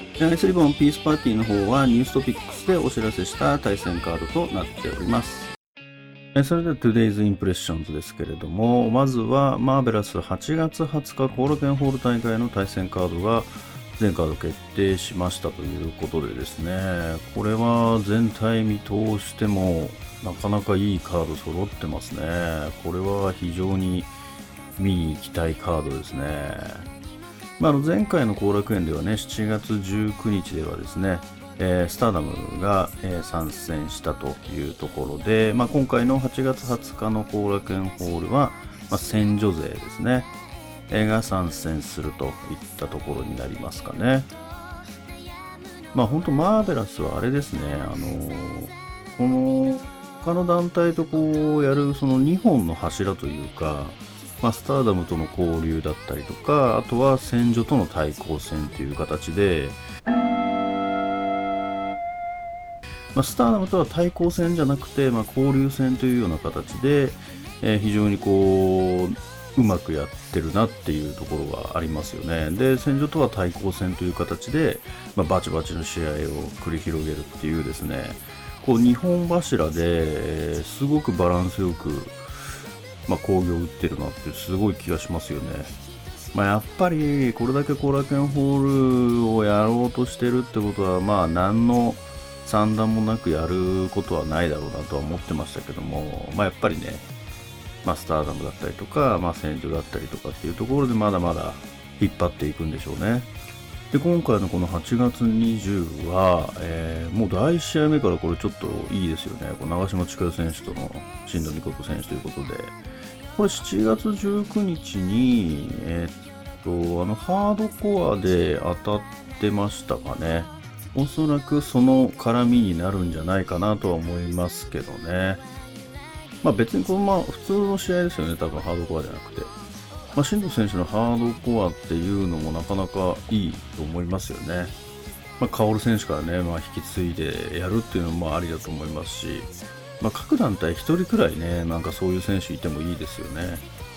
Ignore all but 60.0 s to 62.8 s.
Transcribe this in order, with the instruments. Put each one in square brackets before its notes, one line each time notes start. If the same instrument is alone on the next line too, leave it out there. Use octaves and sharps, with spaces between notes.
[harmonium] G2 E5 [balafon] A#3 B3 [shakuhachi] F5